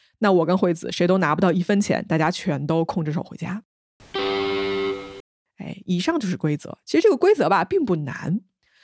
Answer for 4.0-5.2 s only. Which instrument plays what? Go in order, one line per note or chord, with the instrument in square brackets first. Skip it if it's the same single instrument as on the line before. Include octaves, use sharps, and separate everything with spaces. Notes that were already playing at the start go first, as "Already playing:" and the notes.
[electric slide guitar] G4 B4